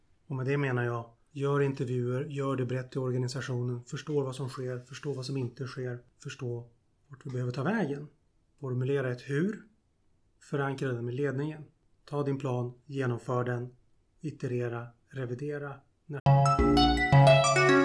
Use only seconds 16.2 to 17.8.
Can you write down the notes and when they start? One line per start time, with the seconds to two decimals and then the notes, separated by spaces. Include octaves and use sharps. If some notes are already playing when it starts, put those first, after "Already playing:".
16.26 C#3
16.46 E6
16.59 A#1
16.77 F#5
16.97 B6
17.12 C#3
17.27 E5
17.44 D6
17.56 F#4
17.69 C#4